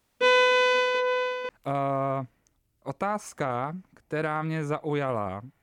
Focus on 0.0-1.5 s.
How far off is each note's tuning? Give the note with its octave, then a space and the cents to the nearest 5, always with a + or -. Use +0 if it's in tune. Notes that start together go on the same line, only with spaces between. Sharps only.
B4 +30
B4 +30